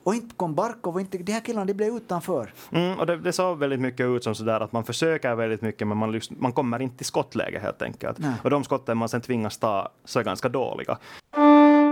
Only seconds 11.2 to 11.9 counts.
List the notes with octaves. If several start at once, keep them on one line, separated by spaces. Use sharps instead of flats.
D4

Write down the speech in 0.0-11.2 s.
Och inte kom Barkov och inte, de här killarna de blev utanför. Mm, och det, det såg väldigt mycket ut som sådär att man försöker väldigt mycket men man, man kommer inte till skottläge helt enkelt. Nej. Och de skotten man sen tvingas ta så är ganska dåliga.